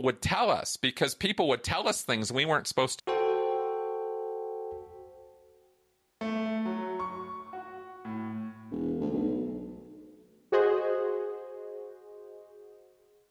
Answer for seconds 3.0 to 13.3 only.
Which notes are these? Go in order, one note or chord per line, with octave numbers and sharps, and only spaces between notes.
F#4 A4 C5 G5
A3
F#3
C#6
F#4
A2
E1
D2
B1
F#4 G#4 C5 D#5